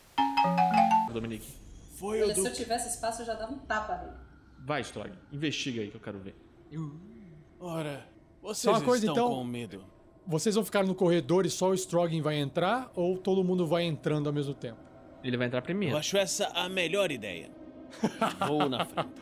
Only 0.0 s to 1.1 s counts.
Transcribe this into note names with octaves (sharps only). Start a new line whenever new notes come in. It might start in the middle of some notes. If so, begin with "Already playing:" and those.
C#4 G#5 A#5
G#5 A#5
F3
F#5 G#5
A3 G#5
F5 G5
A5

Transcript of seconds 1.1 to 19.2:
Dominique. Foi o Olha, se eu tivesse espaço, eu já dava um tapa nele. Vai, Strogan. Investiga aí que eu quero ver. Ora, vocês Só uma coisa, estão então. com medo. Vocês vão ficar no corredor e só o Strogan vai entrar ou todo mundo vai entrando ao mesmo tempo? Ele vai entrar Eu primeiro. acho essa a melhor ideia. Vou na frente.